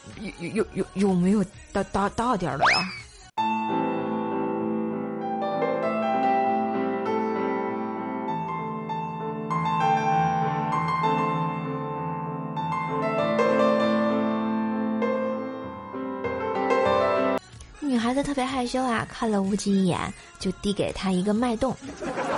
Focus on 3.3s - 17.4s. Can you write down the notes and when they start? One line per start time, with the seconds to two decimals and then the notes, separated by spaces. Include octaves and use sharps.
3.37 A2 A5
3.68 E3 G3 C4
3.98 A2
4.29 E3 G3 C4
4.59 A2
4.90 E3 G3 C4
5.21 A2 G5
5.42 D5
5.51 E3 G3 C4
5.62 C5
5.83 A2 E5
6.02 G5
6.13 G3 C4
6.23 G4
6.44 A2
6.74 G3 C4
7.05 A2 A4
7.36 G3 C4
7.67 A2
7.97 G3 C4
8.28 E2 A5
8.48 C6
8.58 D3 A3
8.89 E2 A5
9.20 D3 A3
9.50 E2 C6
9.65 A5
9.80 D3 A3 G5
9.97 G5
10.12 E2
10.42 D3 A3
10.72 E2 C6
10.88 C6
11.03 D3 A3 C4 A5
11.18 C6
11.35 E2
11.64 D3 A3 C4
11.96 E2
12.26 D3 A3 C4
12.56 E2 A5
12.72 C6
12.88 D3 A3 C4
13.02 E5
13.18 A2 D5
13.39 C5
13.49 A3 C4
13.59 D5
13.79 A2 D5
14.10 A3 C4
14.41 A2
14.71 A3 C4
15.01 A2 C5
15.32 A3 C4
15.64 G2
15.93 G3 C4
16.24 G2 C5
16.40 A4
16.55 G3 C4 G4
16.70 C5
16.85 G2 D5
17.00 E5
17.16 G3 C4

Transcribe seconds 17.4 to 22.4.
女孩子特别害羞啊，看了无忌一眼，就递给他一个脉动。